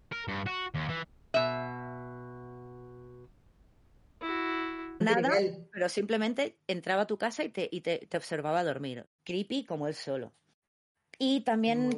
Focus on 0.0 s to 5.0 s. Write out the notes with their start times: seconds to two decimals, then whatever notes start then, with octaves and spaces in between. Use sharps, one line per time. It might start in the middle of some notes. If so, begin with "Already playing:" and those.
0.13 A#4
0.28 G2
0.46 F#4
0.74 D#2
0.89 E3
1.34 B2 E5
4.21 E4 F#4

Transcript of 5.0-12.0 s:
nada, pero simplemente entraba a tu casa y, te, y te, te, observaba dormir. Creepy como él solo. Y también